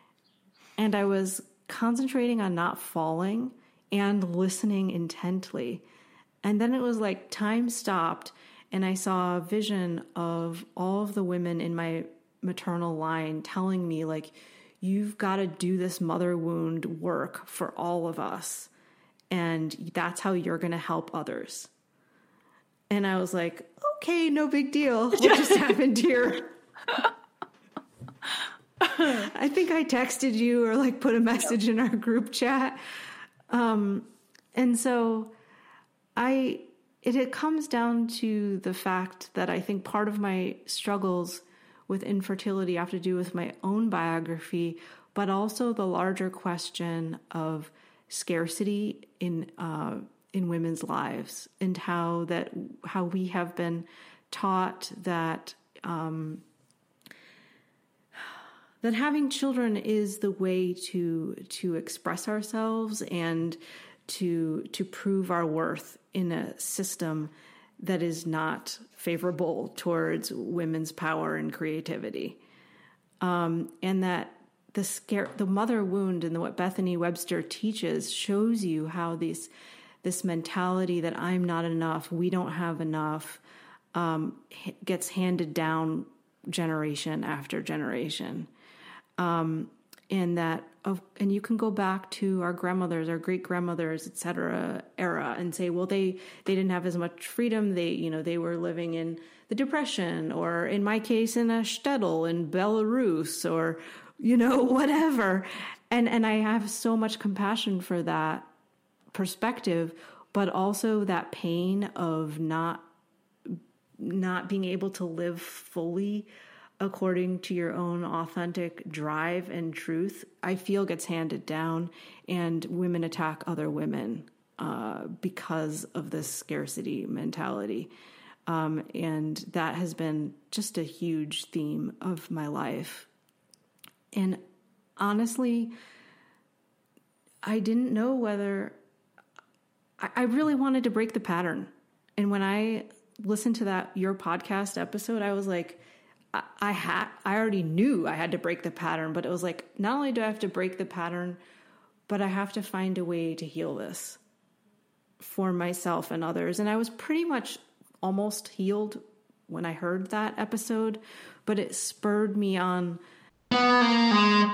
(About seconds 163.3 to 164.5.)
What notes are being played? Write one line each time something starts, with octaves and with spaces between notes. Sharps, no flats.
B3
A#3
G#3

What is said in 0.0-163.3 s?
And I was concentrating on not falling and listening intently. And then it was like time stopped, and I saw a vision of all of the women in my maternal line telling me, like, you've got to do this mother wound work for all of us. And that's how you're going to help others. And I was like, okay, no big deal. What just happened here? I think I texted you or like put a message in our group chat. Um, and so I, it, it comes down to the fact that I think part of my struggles with infertility have to do with my own biography, but also the larger question of scarcity in uh, in women's lives and how that how we have been taught that um, that having children is the way to to express ourselves and to to prove our worth in a system that is not favorable towards women's power and creativity. Um, and that the scare the mother wound and the, what bethany webster teaches shows you how these this mentality that i'm not enough we don't have enough um, gets handed down generation after generation um, and that of and you can go back to our grandmothers our great grandmothers etc era and say well they they didn't have as much freedom. They you know they were living in the depression or in my case in a shtetl in belarus or you know whatever. And and i have so much compassion for that perspective but also that pain of not not being able to live fully according to your own authentic drive and truth, I feel gets handed down, and women attack other women uh, because of this scarcity mentality. Um, and that has been just a huge theme of my life. And honestly, I didn't know whether I, I really wanted to break the pattern. And when I listened to that your podcast episode, I was like, I, I had I already knew I had to break the pattern, but it was like not only do I have to break the pattern, but I have to find a way to heal this for myself and others. And I was pretty much almost healed when I heard that episode, but it spurred me on